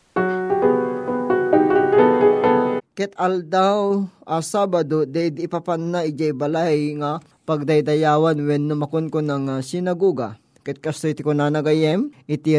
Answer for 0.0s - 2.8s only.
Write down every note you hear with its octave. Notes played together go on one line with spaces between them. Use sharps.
F#3 F#4
G4
B3 G#4
B3
F#4
D#4 G4
F#4
G4
G#4
B3 A4
G#4
B3 A4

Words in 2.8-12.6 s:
ket aldaw uh, Sabado, day ipapan na ijay balay nga pagdaydayawan when numakon ko ng uh, sinaguga. Ket kasto iti ko nanagayem, iti